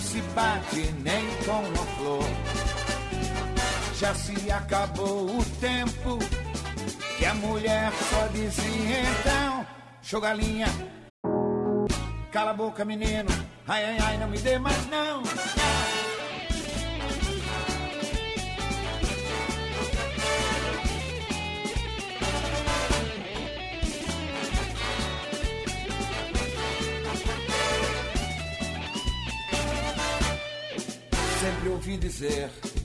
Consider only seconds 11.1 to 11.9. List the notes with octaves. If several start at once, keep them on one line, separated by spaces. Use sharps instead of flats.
E2 B2 G#3
B2 G#3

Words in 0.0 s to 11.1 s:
se bate nem com uma flor. Já se acabou o tempo que a mulher só dizia então, show galinha,